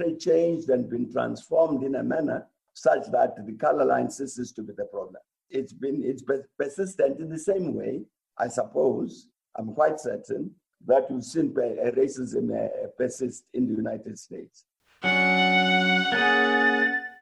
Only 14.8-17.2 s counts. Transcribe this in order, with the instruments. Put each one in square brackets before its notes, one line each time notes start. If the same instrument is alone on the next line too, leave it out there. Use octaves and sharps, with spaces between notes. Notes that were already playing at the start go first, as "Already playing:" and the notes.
[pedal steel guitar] F#3 C#4 D4 [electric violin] F#5 [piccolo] C#7
[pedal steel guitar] A#3 C#4 G#4 [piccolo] A6